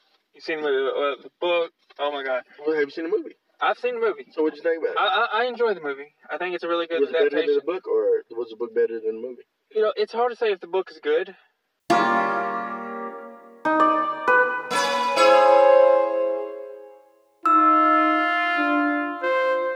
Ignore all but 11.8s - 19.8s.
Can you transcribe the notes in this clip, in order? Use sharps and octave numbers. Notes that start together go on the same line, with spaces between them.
G3 A#3 C#4 F4
D#4
D5
B4
A#3 C#4 B4
E4 G#4 C5 C#5
D#4 F4 E6
D4
F4 C5